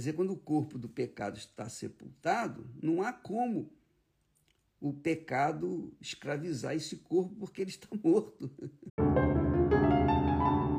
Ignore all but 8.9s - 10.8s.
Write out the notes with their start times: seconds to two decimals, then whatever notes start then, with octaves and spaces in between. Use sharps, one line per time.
8.98 E1 D2 C3 A4
9.16 C5
9.35 E4
9.54 F4
9.71 E1 D2 C3 G#4
9.84 E5
9.91 F5
10.08 A5
10.28 G#5
10.40 B5
10.45 E1 D2 C3 A5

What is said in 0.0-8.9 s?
dizer, quando o corpo do pecado está sepultado, não há como o pecado escravizar esse corpo porque ele está morto.